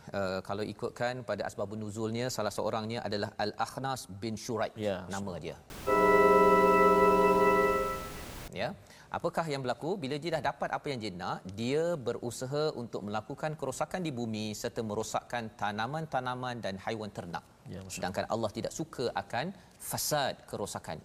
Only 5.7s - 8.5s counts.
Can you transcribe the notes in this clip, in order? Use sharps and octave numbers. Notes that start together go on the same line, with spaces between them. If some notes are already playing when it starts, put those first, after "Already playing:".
G#2 C3 F#3 B5 E6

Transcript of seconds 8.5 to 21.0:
ya? Apakah yang berlaku? Bila dia dah dapat apa yang dia nak dia berusaha untuk melakukan kerosakan di bumi serta merosakkan tanaman-tanaman dan haiwan ternak. Ya, sedangkan Allah tidak suka akan fasad kerosakan.